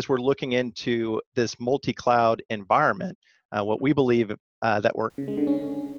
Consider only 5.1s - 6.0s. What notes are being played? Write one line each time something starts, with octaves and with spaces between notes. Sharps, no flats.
C#3
G#3
D3
C#4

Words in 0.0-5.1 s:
as we're looking into this multi cloud environment, uh, what we believe uh, that we're